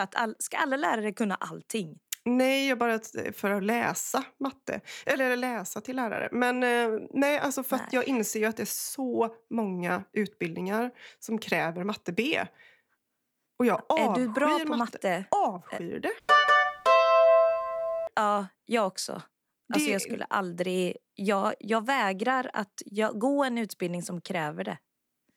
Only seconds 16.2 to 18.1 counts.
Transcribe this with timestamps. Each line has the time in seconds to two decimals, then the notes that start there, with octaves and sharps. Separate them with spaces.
16.29 D5 F#5
16.48 D5 F#5
16.86 C5 E5